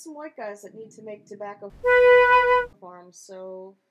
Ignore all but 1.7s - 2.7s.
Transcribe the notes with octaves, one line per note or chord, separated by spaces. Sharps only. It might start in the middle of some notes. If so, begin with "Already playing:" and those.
B4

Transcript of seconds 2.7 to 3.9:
farms, so,